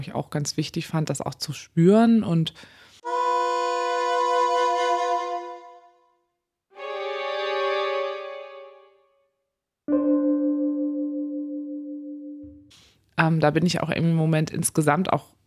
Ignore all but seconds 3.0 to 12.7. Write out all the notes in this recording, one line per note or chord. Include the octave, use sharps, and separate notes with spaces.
F4 B4
G4 G#4 C#5 D5
D4 C5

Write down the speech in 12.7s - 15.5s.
ähm, da bin ich auch im Moment insgesamt auch